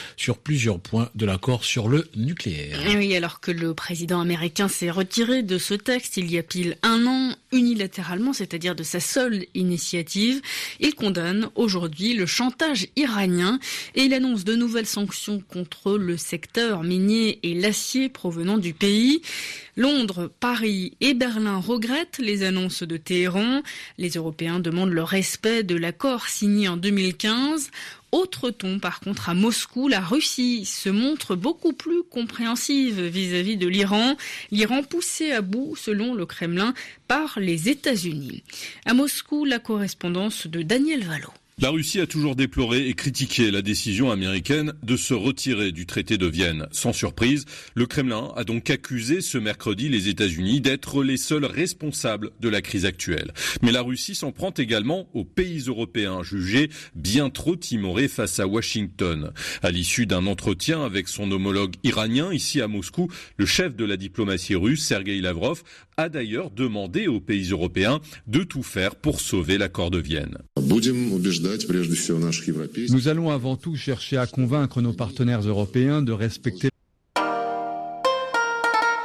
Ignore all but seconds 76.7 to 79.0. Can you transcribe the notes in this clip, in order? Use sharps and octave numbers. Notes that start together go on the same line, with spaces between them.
D#3 G3 A#3
C5
A#4
A#4
A4
A#4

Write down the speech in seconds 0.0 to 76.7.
sur plusieurs points de l'accord sur le nucléaire. Oui, alors que le président américain s'est retiré de ce texte il y a pile un an unilatéralement, c'est-à-dire de sa seule initiative, il condamne aujourd'hui le chantage iranien et il annonce de nouvelles sanctions contre le secteur minier et l'acier provenant du pays. Londres, Paris et Berlin regrettent les annonces de Téhéran. Les Européens demandent le respect de l'accord signé en 2015. Autre ton, par contre, à Moscou, la Russie se montre beaucoup plus compréhensive vis-à-vis de l'Iran. L'Iran poussé à bout, selon le Kremlin, par les États-Unis. À Moscou, la correspondance de Daniel Valo. La Russie a toujours déploré et critiqué la décision américaine de se retirer du traité de Vienne. Sans surprise, le Kremlin a donc accusé ce mercredi les États-Unis d'être les seuls responsables de la crise actuelle. Mais la Russie s'en prend également aux pays européens jugés bien trop timorés face à Washington. À l'issue d'un entretien avec son homologue iranien ici à Moscou, le chef de la diplomatie russe, Sergei Lavrov, a d'ailleurs demandé aux pays européens de tout faire pour sauver l'accord de Vienne. Nous allons avant tout chercher à convaincre nos partenaires européens de respecter